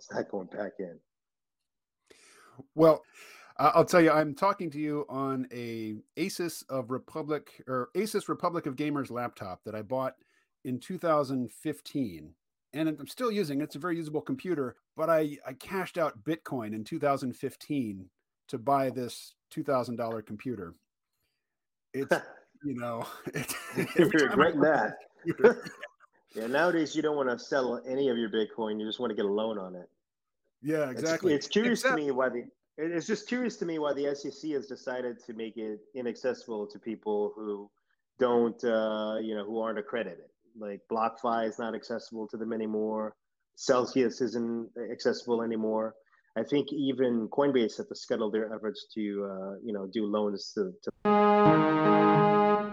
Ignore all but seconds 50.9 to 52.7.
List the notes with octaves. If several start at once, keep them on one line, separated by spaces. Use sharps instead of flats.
G#3
D#3
G#3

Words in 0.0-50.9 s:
it's not going back in. Well, I'll tell you, I'm talking to you on a Asus of Republic or Asus Republic of Gamers laptop that I bought in 2015. And I'm still using it. It's a very usable computer, but I, I cashed out Bitcoin in 2015 to buy this $2,000 computer. It's, you know, it's, you're regretting that. Yeah, nowadays you don't want to sell any of your Bitcoin. You just want to get a loan on it. Yeah, exactly. It's, it's curious Except- to me why the it's just curious to me why the SEC has decided to make it inaccessible to people who don't, uh, you know, who aren't accredited. Like BlockFi is not accessible to them anymore. Celsius isn't accessible anymore. I think even Coinbase had to scuttle their efforts to, uh, you know, do loans to, to